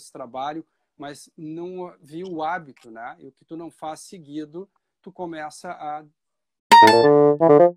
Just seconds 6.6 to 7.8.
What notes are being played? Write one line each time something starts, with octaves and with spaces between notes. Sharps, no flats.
A#5
A2
A5
A#2
D3
E3
D3
F3